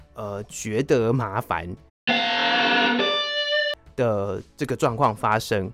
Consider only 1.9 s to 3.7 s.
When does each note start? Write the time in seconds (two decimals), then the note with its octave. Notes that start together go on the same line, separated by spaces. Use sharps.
2.09 B3 F5
3.00 D5